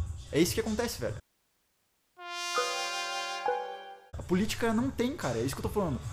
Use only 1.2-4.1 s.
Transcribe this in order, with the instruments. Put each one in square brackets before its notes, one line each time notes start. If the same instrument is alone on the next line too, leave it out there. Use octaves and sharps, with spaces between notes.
[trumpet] F4
[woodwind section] G3 C#5 G5 [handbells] B4 D#6 F6
[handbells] B4 G#5